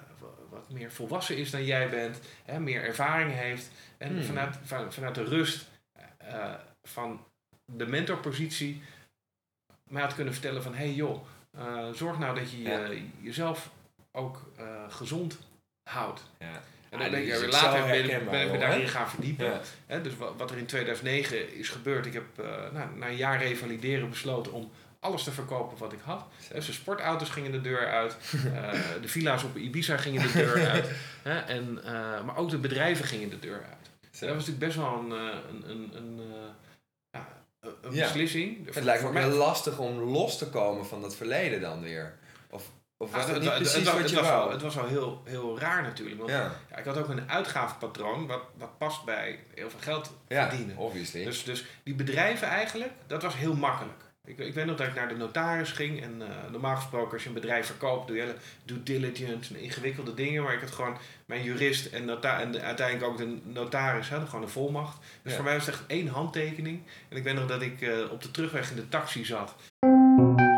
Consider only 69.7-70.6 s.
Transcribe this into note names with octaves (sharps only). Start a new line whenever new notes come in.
C4
B2
G5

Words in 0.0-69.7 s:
wa- wat meer volwassen is dan jij bent. Hè, meer ervaring heeft. En Hmm. vanuit, van- vanuit de rust eh, van de mentorpositie mij had kunnen vertellen van... hé hey joh, eh, zorg nou dat je Ja. je- jezelf ook eh, gezond houdt. ja. En Ah, dan ben ik er later ben, ik- me daarin gaan verdiepen. Ja. Hè, dus wat, wat er in 2009 is gebeurd, ik heb eh, nou, na een jaar revalideren besloten om alles te verkopen wat ik had. Dus de sportauto's gingen de deur uit, de villa's op Ibiza gingen de deur uit, hè, en, maar ook de bedrijven gingen de deur uit. Dat was natuurlijk best wel een, een, een, een, een- Ja. beslissing. Het lijkt me heel lastig om los te komen van dat verleden dan weer. Of, of was Ah, het, niet het- precies het wat je was wou? al, het was al heel, heel raar natuurlijk. Want ja, ja, ik had ook een uitgavenpatroon wat, wat past bij heel veel geld ja verdienen. obviously. Dus, dus die bedrijven eigenlijk, dat was heel makkelijk. Ik, ik weet nog dat ik naar de notaris ging. En eh, normaal gesproken als je een bedrijf verkoopt, doe je hele due diligence en ingewikkelde dingen. Maar ik had gewoon mijn jurist en, nota en de- uiteindelijk ook de notaris hadden gewoon een volmacht. Dus Ja. voor mij was het echt één handtekening. En ik weet nog dat ik eh, op de terugweg in de taxi zat.